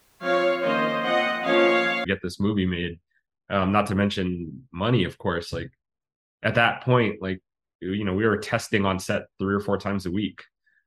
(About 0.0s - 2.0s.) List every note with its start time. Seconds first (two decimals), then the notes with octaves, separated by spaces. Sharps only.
0.22 F3 C4 C#5 F5
0.63 D#3 A#3 C#4 C5 D#5
1.04 F3 C4 D#5 F#5
1.45 F3 A#3 C#4 C#5 F5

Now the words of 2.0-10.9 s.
get this movie made. Um not to mention money of course like at that point like you know we were testing on set three or four times a week.